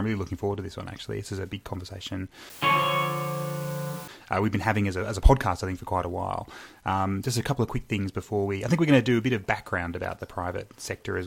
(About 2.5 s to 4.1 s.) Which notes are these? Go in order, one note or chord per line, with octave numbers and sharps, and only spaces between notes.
D3 F3 C#5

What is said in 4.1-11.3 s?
uh, we've been having as a, as a podcast, I think, for quite a while. Um, just a couple of quick things before we. I think we're going to do a bit of background about the private sector as